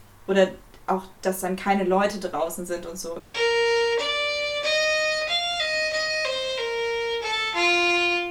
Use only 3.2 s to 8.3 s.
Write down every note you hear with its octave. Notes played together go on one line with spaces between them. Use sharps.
A#4
D5
D#5
F5
D#5
D#5
C5
A#4
A4
F4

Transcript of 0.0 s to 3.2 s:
oder auch, dass dann keine Leute draußen sind und so.